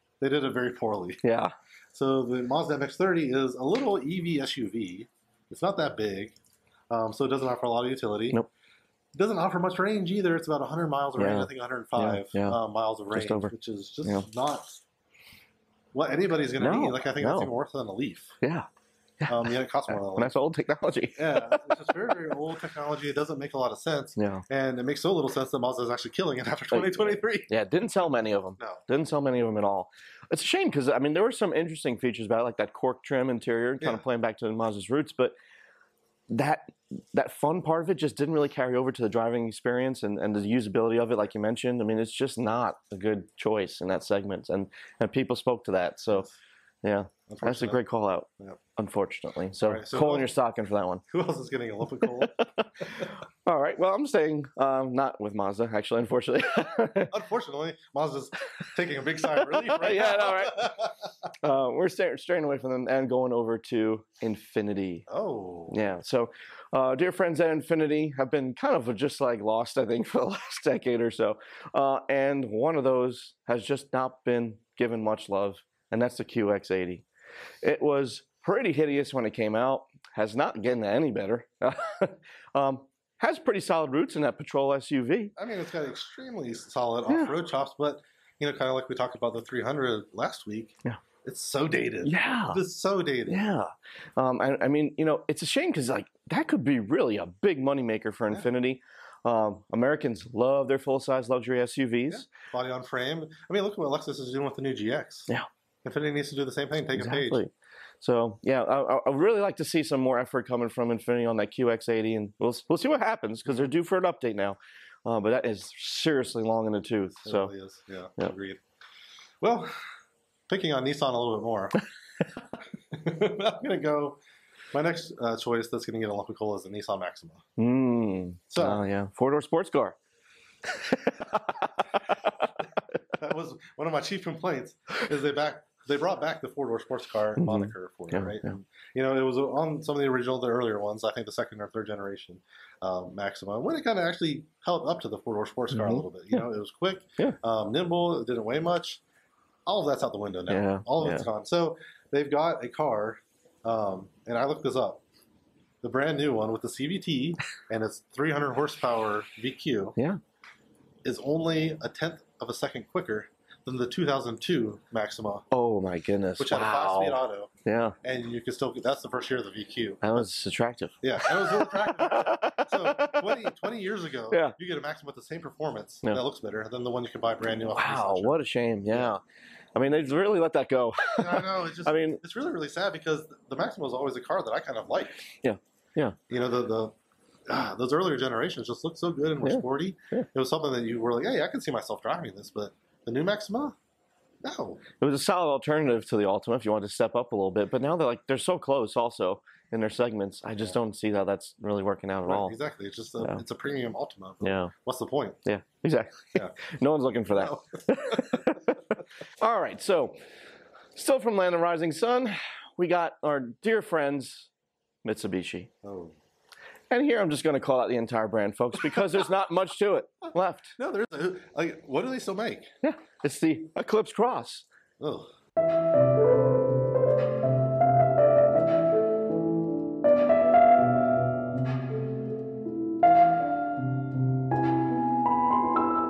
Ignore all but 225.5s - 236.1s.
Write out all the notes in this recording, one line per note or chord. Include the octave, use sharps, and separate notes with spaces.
E3 E5
C3 D5
A4
B4
C3 C5
C3
C5
A3 D5
C3 E5
C3 F5
E5
A3 D5
D5
E3 E5
A3
E3
D4
B3 D5
E5
B3
F5
B2 E5
B2
C3
A3
A3
E4
E3 F5
D4
C3
C3
E4 G#5
B3
B3 B5
C6
E4
E6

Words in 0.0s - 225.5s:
they did it very poorly. Yeah. So the Mazda MX-30 is a little EV SUV. It's not that big, um, so it doesn't offer a lot of utility. Nope. It doesn't offer much range either. It's about 100 miles of range. I think 105 Yeah, yeah. Uh, miles of range, Just over. which is just Yeah. not what anybody's going to No, need. Like I think that's no. even worse than a Leaf. Yeah. Um, yeah, it costs more than And that's old technology. Yeah, it's just very, very old technology. It doesn't make a lot of sense. Yeah. And it makes so little sense that Mazda is actually killing it after 2023. Yeah. Didn't sell many of them. No. Didn't sell many of them at all. It's a shame because I mean there were some interesting features about it, like that cork trim interior, kind Yeah. of playing back to the Mazda's roots, but that that fun part of it just didn't really carry over to the driving experience and, and the usability of it, like you mentioned. I mean, it's just not a good choice in that segment, and and people spoke to that. So, yeah, that's a great call out. Yeah. Unfortunately, so, All right, so coal in your stocking for that one. Who else is getting a lump of coal? All right, well, I'm staying um, not with Mazda actually, unfortunately. Unfortunately, Mazda's taking a big sigh of relief right Yeah, I now. know, uh, we're staying straying away from them and going over to Infiniti. oh, Yeah. So, uh, dear friends at Infiniti have been kind of just like lost, I think, for the last decade or so. Uh, and one of those has just not been given much love, and that's the QX80. It was pretty hideous when it came out, has not gotten any better. um, has pretty solid roots in that patrol SUV. I mean, it's got extremely solid off-road chops, but you know, kind of like we talked about the 300 last week. Yeah. it's so dated. Yeah. it's so dated. Yeah, um, I, I mean, you know, it's a shame because like that could be really a big moneymaker for Yeah. Infiniti. Um, Americans love their full size luxury SUVs. Yeah. Body on frame. I mean, look at what Lexus is doing with the new GX. Yeah. Infiniti needs to do the same thing. Take a exactly. page. So yeah, I, I- really like to see some more effort coming from Infiniti on that QX80, and we'll we'll see what happens because they're due for an update now. Uh, but that is seriously long in the tooth. It So really is. Yeah, Yeah. agreed. Well, picking on Nissan a little bit more, I'm going to go. My next uh, choice that's going to get a lump of coal is the Nissan Maxima. mm, So- oh, yeah, four door sports car. That was one of my chief complaints. Is they back they brought back the four door sports car Mhm. moniker for it, Yeah, right? yeah. And, you know, it was on some of the original, the earlier ones. I think the second or third generation um, Maxima, when it kind of actually held up to the four door sports car Mhm. a little bit. You know, it was quick, Yeah. um, nimble, it didn't weigh much. All of that's out the window now. Yeah, All of yeah. it's gone. So they've got a car, um, and I looked this up. The brand new one with the CVT and its 300 horsepower VQ Yeah. is only a tenth of a second quicker than the 2002 Maxima, Oh my goodness! which had a five-speed auto, Yeah, and you can still. That's the first year of the VQ. that was attractive. Yeah, that was attractive. so 20, 20 years ago, Yeah. you get a Maxima with the same performance Yeah. that looks better than the one you can buy brand new. Off Wow, what a shame. Yeah. I mean, they've really let that go. I know. It's just. I mean- it's really really sad because the Maxima was always a car that I kind of liked. Yeah. Yeah. You know the the. Ah, those earlier generations just looked so good and were Yeah. sporty. Yeah. It was something that you were like, "Hey, I can see myself driving this," but the new Maxima, no. It was a solid alternative to the Altima if you wanted to step up a little bit. But now they're like they're so close also in their segments. I just Yeah. don't see how that's really working out at Right, all. exactly. It's just a, Yeah. it's a premium Altima. Yeah. What's the point? Yeah. Exactly. Yeah. no one's looking for that. No. All right, so still from Land of Rising Sun, we got our dear friends Mitsubishi. Oh. And here I'm just going to call out the entire brand, folks, because there's not much to it left. No, there's a, like what do they still make? Yeah, it's the Eclipse Cross. Ugh.